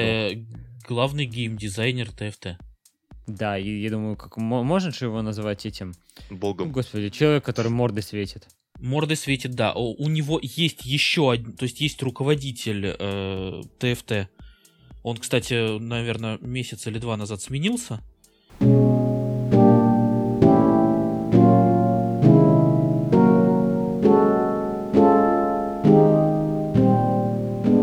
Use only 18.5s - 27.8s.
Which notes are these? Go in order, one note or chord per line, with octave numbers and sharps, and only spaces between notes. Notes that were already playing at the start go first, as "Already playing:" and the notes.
B2 G#3 C#4
A#2 G3 A#3 D4 G4
E3 A3 C#4 E4 G4
A#2 F#3 A#3 C#4 F4
C3 D#3 G#3 C#4 E4
F#3 A#3 C#4 F#4 A#4
G#3 C#4 F#4 A4
G#3 C#4 F4 A4
D#3 G#3 C4 D#4 G4
A#2 G3 C4
G#3 B3 D4